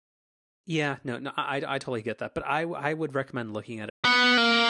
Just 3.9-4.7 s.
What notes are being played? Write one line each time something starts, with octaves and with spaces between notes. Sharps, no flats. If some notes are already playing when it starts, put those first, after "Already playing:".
B3
A#3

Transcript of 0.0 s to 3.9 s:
Yeah, no, no, I I totally get that, but I I would recommend looking at